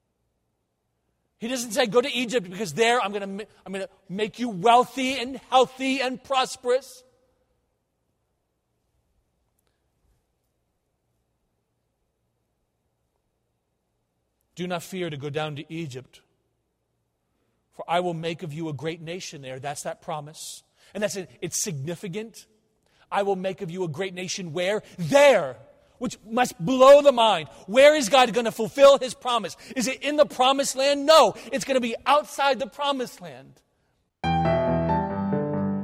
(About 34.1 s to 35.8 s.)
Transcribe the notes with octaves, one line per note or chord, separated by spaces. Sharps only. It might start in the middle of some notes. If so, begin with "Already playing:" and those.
E2 G5
B2 E5
E2
G3 A5
G2
D3
G2